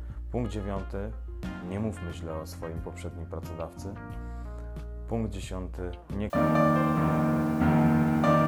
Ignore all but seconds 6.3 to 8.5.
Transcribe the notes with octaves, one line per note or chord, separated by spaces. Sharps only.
F1 D#2 D#3 D5
D5
C5
F1 D#2 D#3
F1 D#2 D#3
D#3 D5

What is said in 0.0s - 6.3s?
Punkt dziewiąty. Nie mówmy źle o swoim poprzednim pracodawcy. Punkt dziesiąty. Nie,